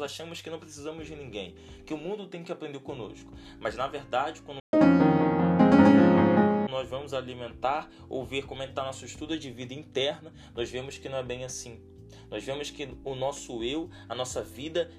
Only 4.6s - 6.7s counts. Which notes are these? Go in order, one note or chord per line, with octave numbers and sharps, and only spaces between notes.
D#4
F2 C#4
D#3
D#3
F2
G#3 C4
C#4
G#2
C#4
F3
G#2
G#3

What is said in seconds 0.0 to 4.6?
achamos que não precisamos de ninguém, que o mundo tem que aprender conosco. Mas na verdade, quando